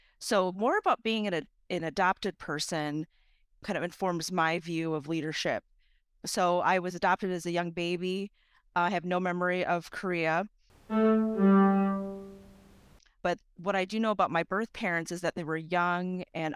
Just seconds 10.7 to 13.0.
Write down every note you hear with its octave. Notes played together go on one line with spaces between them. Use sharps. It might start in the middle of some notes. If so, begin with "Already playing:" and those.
A3
G3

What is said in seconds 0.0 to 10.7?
So more about being an an adopted person kind of informs my view of leadership. So I was adopted as a young baby. I have no memory of Korea,